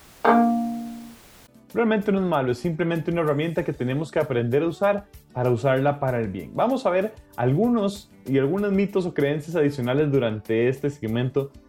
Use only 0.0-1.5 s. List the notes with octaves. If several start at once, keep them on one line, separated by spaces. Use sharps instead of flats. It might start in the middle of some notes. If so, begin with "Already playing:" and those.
D3 A#3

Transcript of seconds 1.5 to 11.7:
realmente no es malo, es simplemente una herramienta que tenemos que aprender a usar para usarla para el bien. Vamos a ver algunos y algunos mitos o creencias adicionales durante este segmento